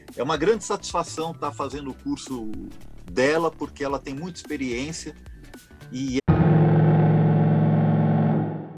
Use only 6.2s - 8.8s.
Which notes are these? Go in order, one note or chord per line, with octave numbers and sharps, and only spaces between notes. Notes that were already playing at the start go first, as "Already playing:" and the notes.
A2 D#3 F3